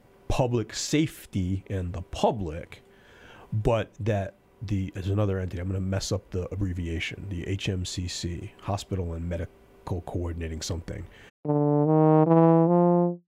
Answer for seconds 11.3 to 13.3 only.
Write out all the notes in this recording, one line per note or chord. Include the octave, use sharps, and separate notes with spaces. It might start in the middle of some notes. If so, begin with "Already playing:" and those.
D3
D#3
E3
F3